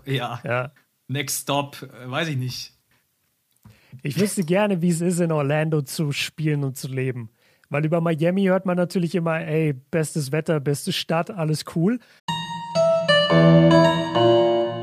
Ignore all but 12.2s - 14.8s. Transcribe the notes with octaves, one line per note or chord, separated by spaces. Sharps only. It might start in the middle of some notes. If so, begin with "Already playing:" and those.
A#5
E5
D5
E2
E4
A#5
A#2